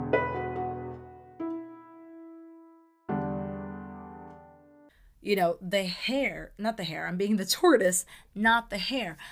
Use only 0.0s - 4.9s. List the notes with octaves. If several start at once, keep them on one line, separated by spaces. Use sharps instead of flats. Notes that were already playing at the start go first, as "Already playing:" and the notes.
Already playing: E1 E2 D3
B4
F#4
F#4
E4
E2 D3 G3 D4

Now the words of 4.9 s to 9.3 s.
you know, the hare, not the hare, I'm being the tortoise, not the hare.